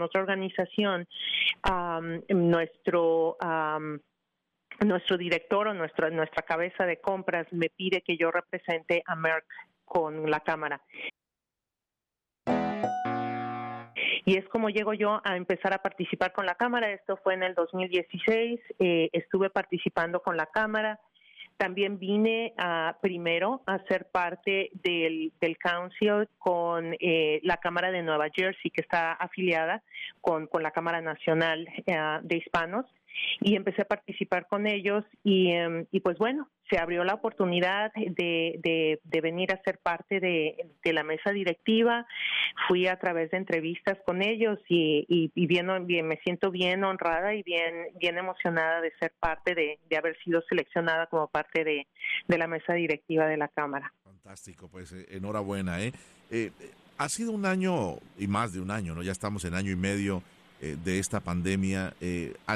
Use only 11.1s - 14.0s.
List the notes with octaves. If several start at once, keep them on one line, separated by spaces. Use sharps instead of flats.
E2 G#3 D5 E5 F#5
F#5
A#2 C#4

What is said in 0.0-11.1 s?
otra organización um, nuestro um, nuestro director o nuestra nuestra cabeza de compras me pide que yo represente a Merck con la Cámara.